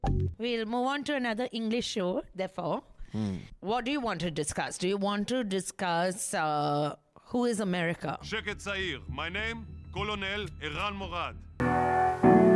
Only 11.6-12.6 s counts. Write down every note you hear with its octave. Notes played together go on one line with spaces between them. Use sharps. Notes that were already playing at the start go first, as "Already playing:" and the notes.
Already playing: E2 B2 B3 D4 F#4
E2 B2 F#3 A3 E4